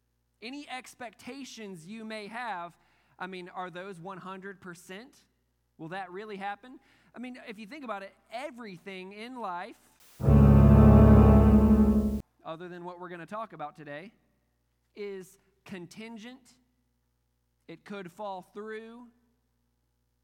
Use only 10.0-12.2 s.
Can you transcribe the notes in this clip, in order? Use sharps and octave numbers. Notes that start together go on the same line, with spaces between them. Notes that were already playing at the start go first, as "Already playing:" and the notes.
G#1 C#2 G#3 A3